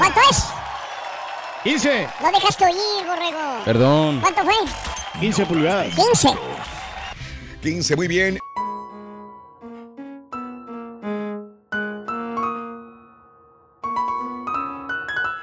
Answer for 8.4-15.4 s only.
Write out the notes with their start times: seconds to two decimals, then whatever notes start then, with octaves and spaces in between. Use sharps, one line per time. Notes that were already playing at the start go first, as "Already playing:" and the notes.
Already playing: C#6
8.56 G#3 B5
8.91 G#3
9.62 A#3
9.98 C#4
10.32 B3 E6
10.68 A#3
11.03 G#3
11.72 G#3 F#6
12.08 A#3 E6
12.37 C#6
12.43 D#6
13.83 A#3 C#6
13.96 B5
14.08 C#6
14.19 B3
14.47 D#6
14.54 C#4 E6
14.89 F#6
15.08 G#6
15.16 F#6
15.24 E6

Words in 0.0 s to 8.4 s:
¿Cuánto es? 15. No dejaste oír, borrego. Perdón. ¿Cuánto fue? 15 pulgadas. 15. 15, muy bien.